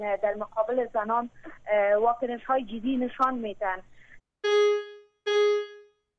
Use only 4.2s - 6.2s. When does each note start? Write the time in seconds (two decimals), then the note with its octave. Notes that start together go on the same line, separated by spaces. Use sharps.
4.44 G#4
5.27 G#4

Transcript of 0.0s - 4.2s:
در مقابل زنان واکنش های جدی نشان میدن.